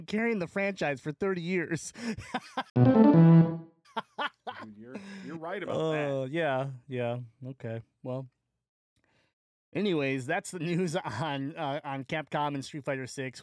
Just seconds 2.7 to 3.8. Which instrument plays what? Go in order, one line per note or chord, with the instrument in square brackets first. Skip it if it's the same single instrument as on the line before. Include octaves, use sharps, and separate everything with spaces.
[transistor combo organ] B2
C4
A3
D4
E3